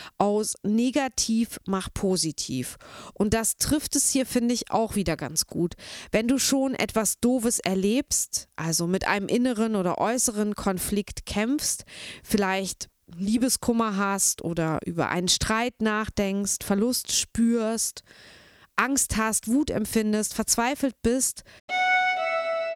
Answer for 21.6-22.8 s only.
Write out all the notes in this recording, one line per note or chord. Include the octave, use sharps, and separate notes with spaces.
F#5
E5